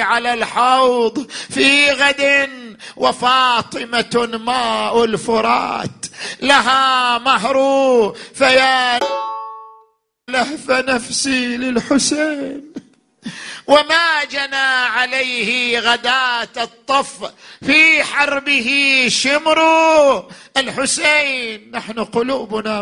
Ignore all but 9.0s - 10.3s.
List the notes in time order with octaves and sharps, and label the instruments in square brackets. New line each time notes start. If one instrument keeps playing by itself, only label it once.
[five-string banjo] A4 C#5